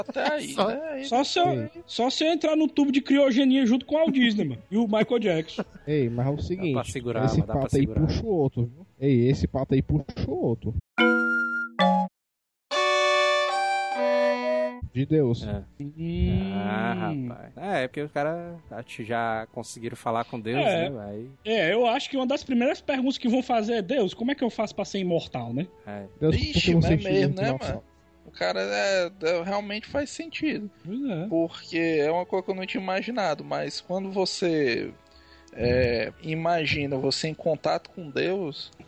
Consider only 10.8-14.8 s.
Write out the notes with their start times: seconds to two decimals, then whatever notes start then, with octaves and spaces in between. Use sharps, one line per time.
10.98 A#3 E4 B4 F6
11.79 F#3 C#5 F5 G#5
12.71 F#4 D5
13.50 G5
13.96 B3 D5
14.43 D#5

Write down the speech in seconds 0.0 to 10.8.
até aí, Só- né? Aí Só se, eu, só se eu entrar no tubo de criogenia junto com o Walt Disney, mano. E o Michael Jackson. Ei, mas é o seguinte. pra segurar, esse dá pra pato aí segurar. puxa o outro, viu? Ei, esse pato aí puxa o outro.